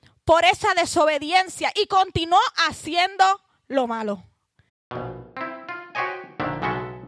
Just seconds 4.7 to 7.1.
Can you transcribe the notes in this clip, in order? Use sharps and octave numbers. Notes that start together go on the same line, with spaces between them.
A#1 B2
C4 E4
F4
F#4 G4 C5 C#5 D#5 G#5
A#1 D3 D#3 D4 E5
B1 C#3 G#3 F#4 A4 E5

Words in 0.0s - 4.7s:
por esa desobediencia y continuó haciendo lo malo.